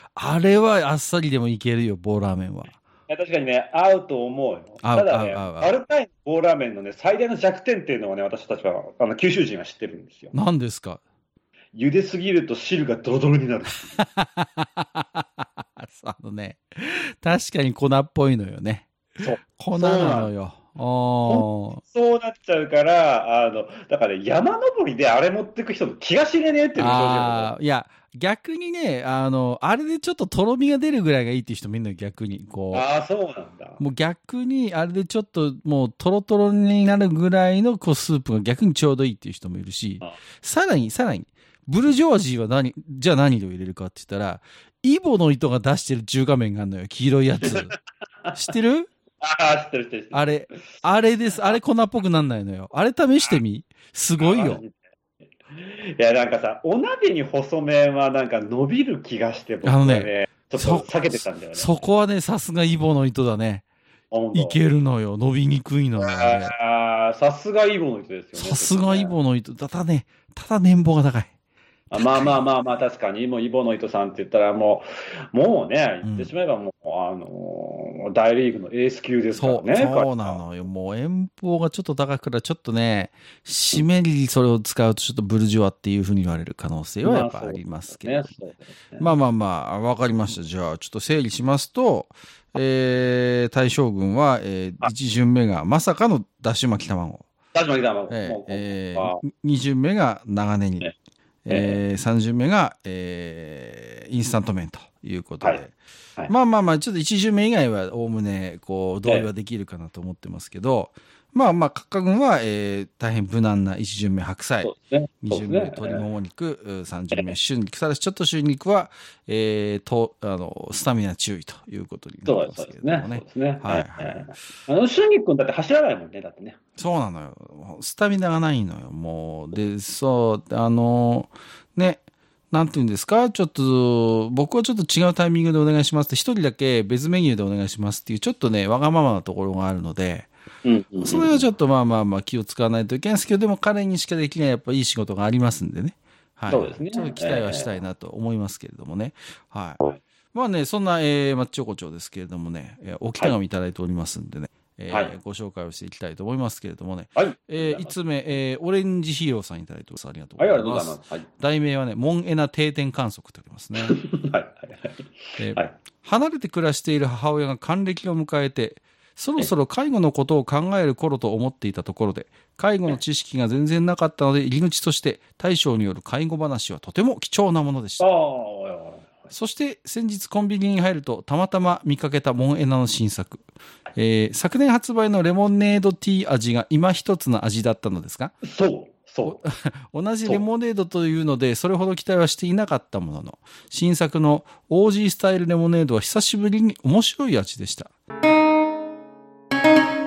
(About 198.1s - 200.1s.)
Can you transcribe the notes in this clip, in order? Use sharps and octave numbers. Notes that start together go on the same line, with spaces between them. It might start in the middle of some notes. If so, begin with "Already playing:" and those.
Already playing: C#3 A3
D#4
C#4
D#4
C#4